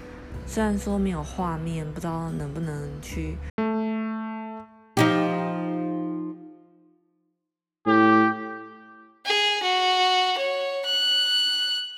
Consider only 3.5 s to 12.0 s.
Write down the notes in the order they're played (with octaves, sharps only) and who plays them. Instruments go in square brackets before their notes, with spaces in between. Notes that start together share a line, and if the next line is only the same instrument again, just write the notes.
[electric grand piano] A3
[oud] F3 D#4 G4
[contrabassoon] A2 [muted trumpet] G4
[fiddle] G#4
F#4
C#5
F#6